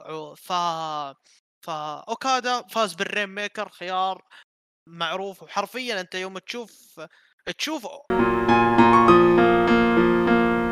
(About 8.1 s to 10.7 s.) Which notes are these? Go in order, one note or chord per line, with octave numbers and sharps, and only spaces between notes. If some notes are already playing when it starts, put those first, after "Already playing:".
Already playing: F#3 A#3 A#5
A#2
A#2 G#5
A#2 A#5
C#6
F3 D#6
A#3
A#3
F3
A#3